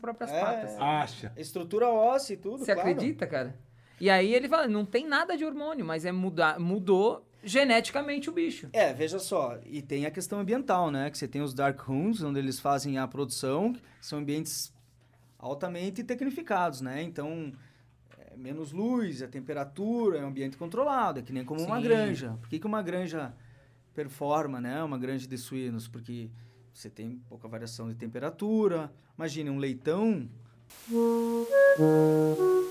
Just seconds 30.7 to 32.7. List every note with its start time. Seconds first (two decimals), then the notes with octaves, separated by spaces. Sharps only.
30.88 A#3
31.49 C#5
31.78 D#3
32.37 F#4